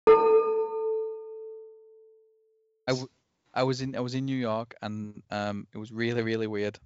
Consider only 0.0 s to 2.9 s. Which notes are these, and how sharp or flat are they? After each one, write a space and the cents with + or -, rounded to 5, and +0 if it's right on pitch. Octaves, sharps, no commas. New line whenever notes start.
A4 +0 A5 +45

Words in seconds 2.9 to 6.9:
I, w- I was in I was in New York and um it was really really weird.